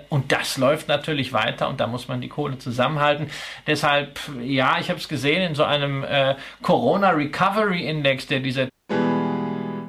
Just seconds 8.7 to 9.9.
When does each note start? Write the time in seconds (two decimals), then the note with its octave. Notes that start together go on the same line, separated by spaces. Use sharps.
8.89 B2 E3 G3 G#3 B3